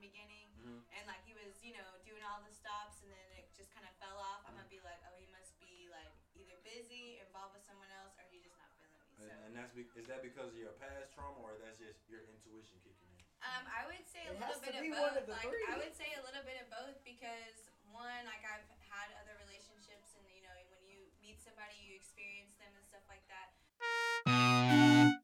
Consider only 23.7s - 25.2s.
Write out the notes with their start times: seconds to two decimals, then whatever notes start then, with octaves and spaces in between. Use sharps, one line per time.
23.82 A#4
24.27 B2 D#6
24.69 D4 F#5